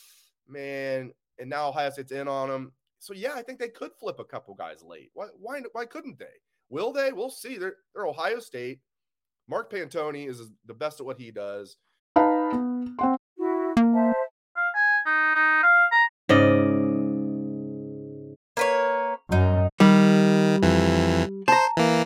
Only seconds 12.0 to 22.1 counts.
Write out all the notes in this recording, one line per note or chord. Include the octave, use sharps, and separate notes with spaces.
D#4 B4 F5 A5 B5
B3
C4 F#5 C6
E4 F#4
A#3
C5 E5 A5
F5
G#5
D#4
D#4
F5
A#5
G#2 C#3 D5 D#5
A#3 B4 C#5
F#2 D#4
D#3 G3
F2 E3
C5 A5 A#5
E3 A#3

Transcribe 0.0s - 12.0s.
man, and now Ohio State's in on him. So yeah, I think they could flip a couple guys late. Why why why couldn't they? Will they? We'll see. They're, they're Ohio State. Mark Pantoni is the best at what he does.